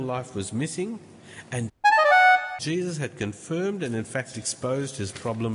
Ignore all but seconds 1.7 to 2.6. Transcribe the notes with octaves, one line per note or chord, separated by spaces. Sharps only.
G#5
A5
D#5
D5
F#5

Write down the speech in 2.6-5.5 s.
Jesus had confirmed and, in fact, exposed his problem